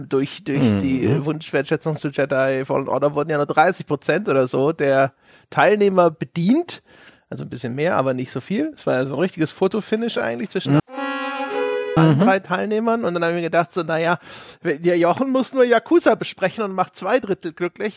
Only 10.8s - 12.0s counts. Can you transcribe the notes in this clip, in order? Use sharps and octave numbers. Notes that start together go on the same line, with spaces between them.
C4 C#4
G#4 B4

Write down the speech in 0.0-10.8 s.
Durch, durch mhm. die Wunschwertschätzung zu Jedi Fallen Order wurden ja nur 30 Prozent oder so der Teilnehmer bedient. Also ein bisschen mehr, aber nicht so viel. Es war ja so ein richtiges Fotofinish eigentlich zwischen mhm.